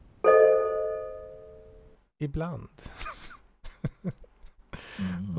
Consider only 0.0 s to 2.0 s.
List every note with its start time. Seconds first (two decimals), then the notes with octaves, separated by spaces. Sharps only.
0.24 A4 C5 D#5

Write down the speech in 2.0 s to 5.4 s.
ibland. Mm.